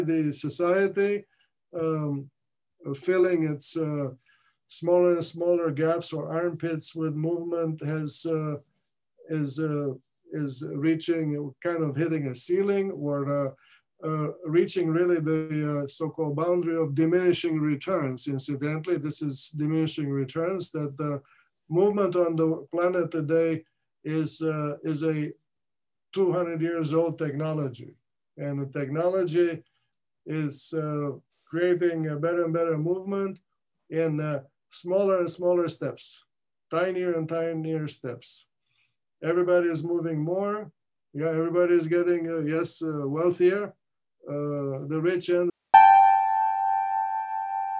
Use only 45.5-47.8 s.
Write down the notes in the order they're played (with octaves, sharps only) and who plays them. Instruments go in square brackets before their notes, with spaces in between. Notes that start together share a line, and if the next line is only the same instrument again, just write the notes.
[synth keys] G5 A5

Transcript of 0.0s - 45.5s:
the society um, filling its uh, smaller and smaller gaps or armpits with movement has is is reaching kind of hitting a ceiling or uh, reaching really the uh, so-called boundary of diminishing returns. Incidentally, this is diminishing returns that the movement on the planet today is, uh, is a 200 years old technology. And the technology is uh, creating a better and better movement in uh, smaller and smaller steps, tinier and tinier steps. Everybody is moving more. Yeah, everybody is getting, uh, yes, wealthier uh, the rich and